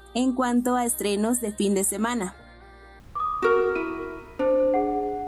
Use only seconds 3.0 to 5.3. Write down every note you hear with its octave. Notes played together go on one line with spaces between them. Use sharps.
D6 D#6
F#4 A#4
E4 D#7
D4 C5
G#4 F#5